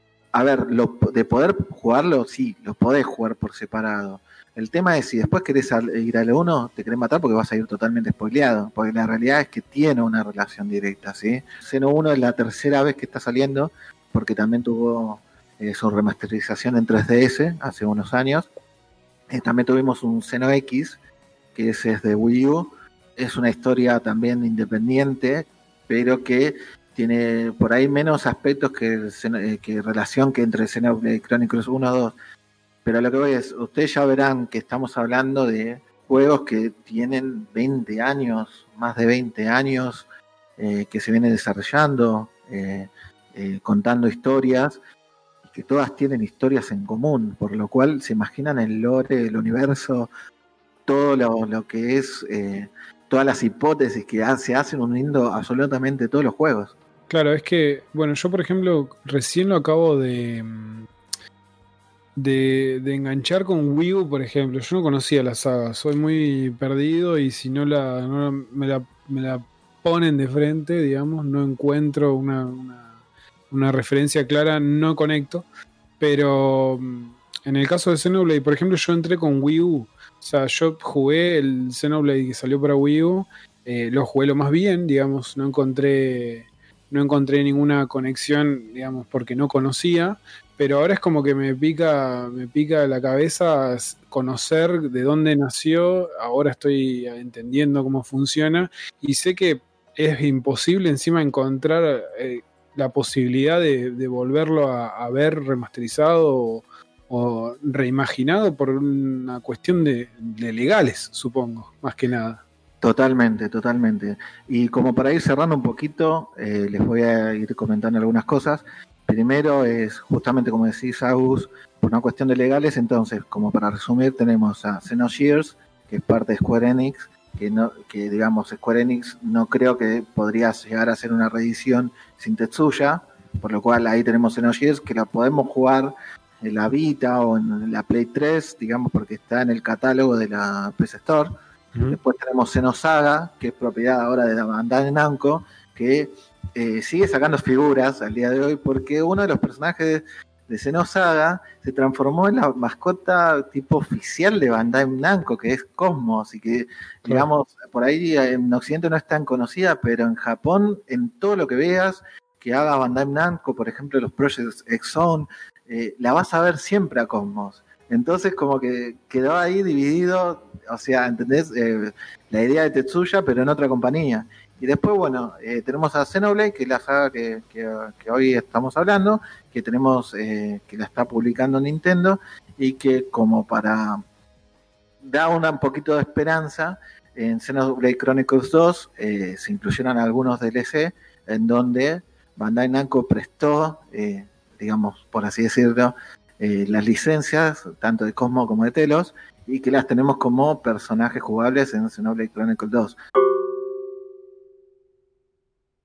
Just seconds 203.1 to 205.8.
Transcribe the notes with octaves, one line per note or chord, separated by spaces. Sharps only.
F#4 G4 C5 C#6 D6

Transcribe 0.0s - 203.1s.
a ver, de poder jugarlo, sí, lo podés jugar por separado el tema es si después querés ir al 1, te querés matar porque vas a ir totalmente spoileado. Porque la realidad es que tiene una relación directa, ¿sí? Xeno 1 es la tercera vez que está saliendo, porque también tuvo eh, su remasterización en 3DS hace unos años. Eh, también tuvimos un Xeno X, que ese es de Wii U. Es una historia también independiente, pero que tiene por ahí menos aspectos que, eh, que relación que entre Xenoblade Chronicles 1 2 pero lo que voy es, ustedes ya verán que estamos hablando de juegos que tienen 20 años, más de 20 años, eh, que se vienen desarrollando, eh, eh, contando historias, que todas tienen historias en común, por lo cual se imaginan el lore, el universo, todo lo, que es, todas las hipótesis que se hacen uniendo absolutamente todos los juegos. Claro, es que, bueno, yo por ejemplo recién lo acabo de, mm, de, enganchar con Wii U, por ejemplo. Yo no conocía la saga, soy muy perdido y si no, la, me, la, ponen de frente, digamos, no encuentro una, referencia clara, no conecto. Pero mm, en el caso de Xenoblade, por ejemplo, yo entré con Wii U. O sea, yo jugué el Xenoblade que salió para Wii U, eh, lo jugué lo más bien, digamos, no encontré no encontré ninguna conexión, digamos, porque no conocía, pero ahora es como que me pica, me pica la cabeza conocer de dónde nació, ahora estoy entendiendo cómo funciona y sé que es imposible encima encontrar eh, la posibilidad de, volverlo a, ver remasterizado o, reimaginado por una cuestión de, legales, supongo, más que nada. Totalmente, totalmente. Y como para ir cerrando un poquito, eh, les voy a ir comentando algunas cosas. Primero es justamente como decís, Agus, por una cuestión de legales. Entonces, como para resumir, tenemos a Xenogears, que es parte de Square Enix, que, no, que digamos Square Enix no creo que podría llegar a ser una reedición sin Tetsuya, por lo cual ahí tenemos Xenogears que la podemos jugar en la Vita o en la Play 3, digamos, porque está en el catálogo de la PS Store. Después tenemos Xenosaga, que es propiedad ahora de la Bandai Namco, que eh, sigue sacando figuras al día de hoy porque uno de los personajes de Xenosaga se transformó en la mascota tipo oficial de Bandai Namco, que es Cosmos, y que, digamos, por ahí en Occidente no es tan conocida, pero en Japón, en todo lo que veas que haga Bandai Namco, por ejemplo, los Projects Exxon, eh, la vas a ver siempre a Cosmos. Entonces, como que quedó ahí dividido, o sea, ¿entendés? Eh, la idea de Tetsuya, pero en otra compañía. Y después, bueno, eh, tenemos a Xenoblade, que es la saga que, hoy estamos hablando, que tenemos, eh, que la está publicando Nintendo, y que como para dar un poquito de esperanza, en Xenoblade Chronicles 2 eh, se incluyeron algunos DLC en donde Bandai Namco prestó, digamos, por así decirlo, las licencias, tanto de Cosmo como de Telos, y que las tenemos como personajes jugables en Xenoblade Chronicles 2.